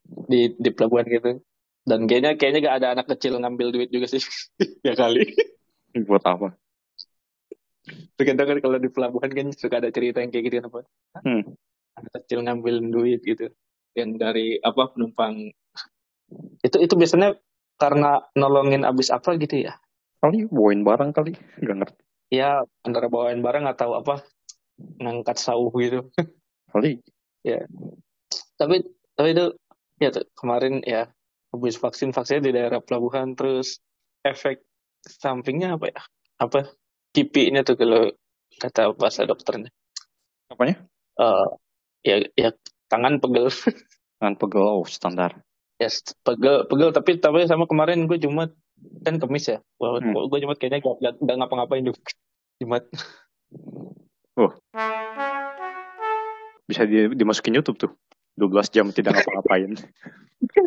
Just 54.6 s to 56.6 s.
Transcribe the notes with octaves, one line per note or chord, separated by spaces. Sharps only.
A3
C#4
F#4
A4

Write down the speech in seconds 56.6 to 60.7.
bisa di- dimasukin YouTube tuh. 12 jam tidak ngapa-ngapain. Gak